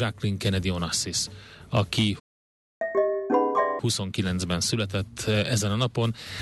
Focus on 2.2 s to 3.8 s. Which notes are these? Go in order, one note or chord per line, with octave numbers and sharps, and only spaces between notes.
E5
G4 D#5
C#4 D#4 G#4 B4 F#5 B5
D5 E5 G5 C6 D6